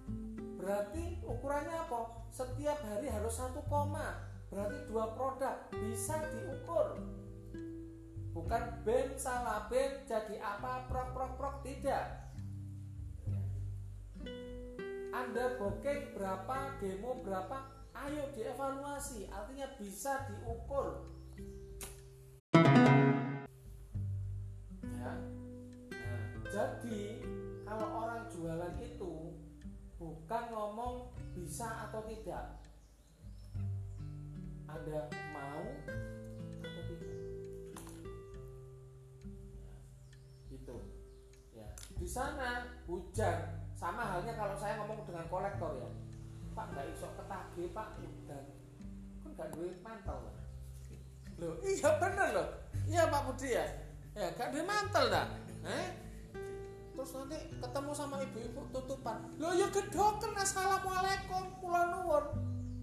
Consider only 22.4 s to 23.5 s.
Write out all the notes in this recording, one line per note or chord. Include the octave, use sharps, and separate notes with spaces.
E3
C#3
B3
C#3